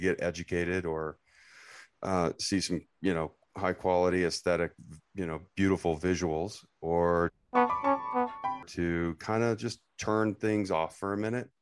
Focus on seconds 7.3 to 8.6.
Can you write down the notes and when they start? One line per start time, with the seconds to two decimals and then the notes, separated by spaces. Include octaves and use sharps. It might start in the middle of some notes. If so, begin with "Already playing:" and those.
7.55 B3 A5 C#6
7.69 B5 D6
7.84 C#4 A5 C#6
8.14 B3
8.44 G5 B5